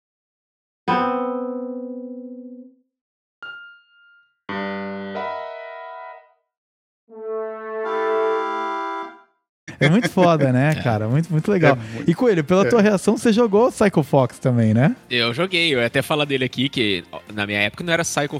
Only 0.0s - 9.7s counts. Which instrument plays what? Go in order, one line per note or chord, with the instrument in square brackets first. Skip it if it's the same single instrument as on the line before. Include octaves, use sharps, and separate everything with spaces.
[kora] B3 C4
[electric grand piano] F6
G2
A#4 D#5 E5 F#5 B5
[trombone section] A3
[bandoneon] E4 G4 F5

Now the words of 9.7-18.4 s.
É muito foda, né, é. cara? Muito, muito legal. É muito... E Coelho, pela é. tua reação, você jogou Psycho Fox também, né? Eu joguei, eu ia até falar dele aqui, que na minha época não era Psycho